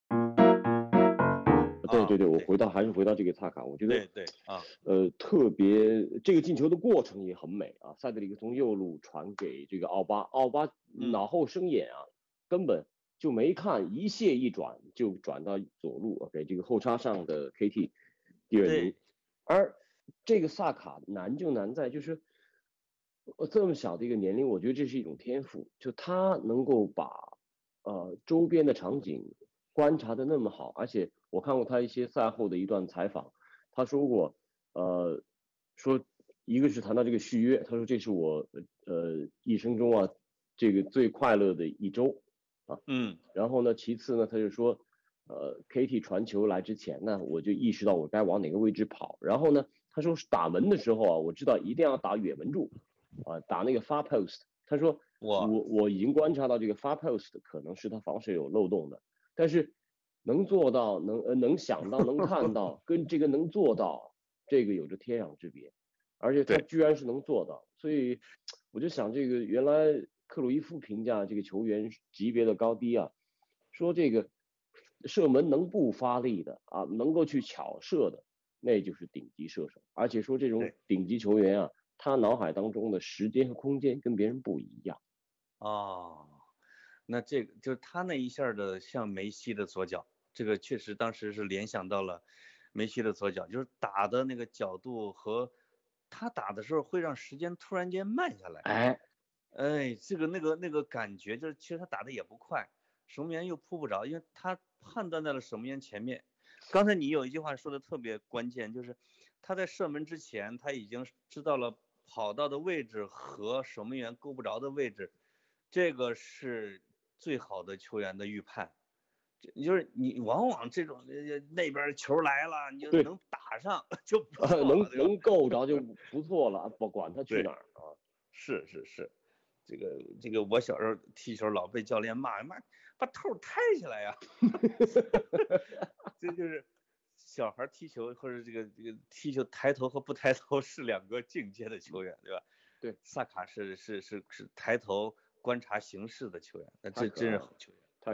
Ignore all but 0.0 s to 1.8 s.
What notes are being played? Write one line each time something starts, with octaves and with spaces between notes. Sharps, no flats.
A#2
F#3 A#3 E4
A#2
F#3 A#3 E4
F#1
E2 D3 A#3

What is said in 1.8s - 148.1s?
对对对，我回到还是回到这个萨卡，我觉得对对啊，呃特别这个进球的过程也很美啊，塞德里克从右路传给这个奥巴，奥巴嗯脑后生眼啊，根本 就没看，一卸一转就转到左路啊给这个后插上的 KT 第二名，而这个萨卡难就难在就是。呃，这么小的一个年龄，我觉得这是一种天赋，就他能够把呃周边的场景观察的那么好，而且我看过他一些赛后的一段采访，他说过，呃，说一个是谈到这个续约，他说这是我呃一生中啊这个最快乐的一周啊，嗯然后呢，其次呢，他就说，呃，KT 传球来之前呢，我就意识到我该往哪个位置跑。然后呢，他说打门的时候啊，我知道一定要打远门柱，啊，打那个 far post。他说我我我已经观察到这个 far post 可能是他防守有漏洞的，但是能做到能呃能想到能看到 跟这个能做到，这个有着天壤之别，而且他居然是能做到，所以我就想这个原来克鲁伊夫评价这个球员级别的高低啊，说这个射门能不发力的啊，能够去巧射的，那就是顶级射手，而且说这种顶级球员啊，他脑海当中的时间和空间跟别人不一样。哦，那这个就是他那一下儿的像梅西的左脚，这个确实当时是联想到了梅西的左脚，就是打的那个角度和他打的时候会让时间突然间慢下来。哎，哎，这个那个那个感觉就是，其实他打的也不快，守门员又扑不着，因为他判断在了守门员前面。刚才你有一句话说的特别关键，就是他在射门之前，他已经知道了跑道的位置和守门员够不着的位置，这个是最好的球员的预判。就就是你往往这种呃那边球来了，你就能打上 就能？能够着就不错了，不管他去哪儿啊。是是是，这个这个我小时候踢球老被教练骂，妈把头抬起来呀，这就是小孩踢球或者这个这个踢球抬头和不抬头 是两个境界的球员，对吧？对，萨卡是是是是抬头观察形势的球员，那这真是好球员。